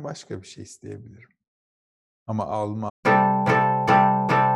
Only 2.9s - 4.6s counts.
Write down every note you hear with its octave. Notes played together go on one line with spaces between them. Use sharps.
C3 G3 C4 A4
C3 G3 C4 A4
C3 G3 C4 A4
C3 G3 C4 A4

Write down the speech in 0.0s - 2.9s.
başka bir şey isteyebilirim. Ama alma